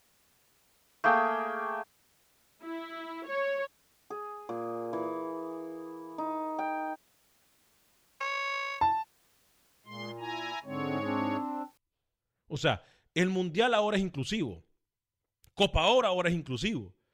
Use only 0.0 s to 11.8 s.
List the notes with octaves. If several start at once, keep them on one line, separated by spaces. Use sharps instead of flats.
A3 A#3 G#4 G5
E4
C#5
G#4
A#2
E3
D#4
G5
C#5
A5
A#2 G#3 C6
E4 G#5 A#5
G#2 D3 G#3 C4 C#5
C4 D4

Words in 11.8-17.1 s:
O sea, el Mundial ahora es inclusivo. Copa Oro ahora es inclusivo.